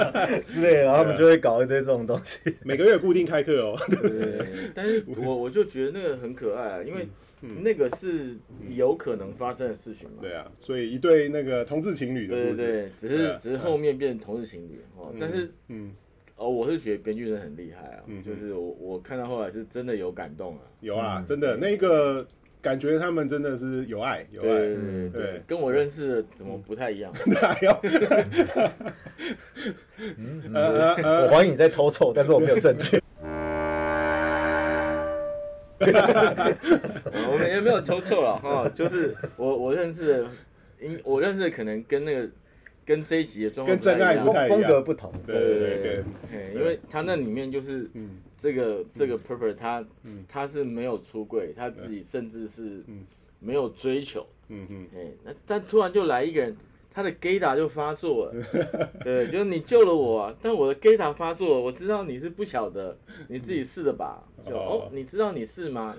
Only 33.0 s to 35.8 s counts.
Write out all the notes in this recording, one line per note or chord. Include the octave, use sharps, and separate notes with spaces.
D#2 D5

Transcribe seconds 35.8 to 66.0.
我们也没有偷错了哈，就是我我认识的，因我认识的可能跟那个跟这一集的状况跟真爱不风格不同，对对对对对，嘿因为他那里面就是嗯。这个这个 purpose 他嗯。他是没有出柜，他自己甚至是嗯没有追求，嗯嗯，哎，那但突然就来一个人，他的 gay 打就发作了，对，就是你救了我啊，但我的 gay 打发作了，我知道你是不晓得，你自己试的吧？就哦哦，你知道你是吗？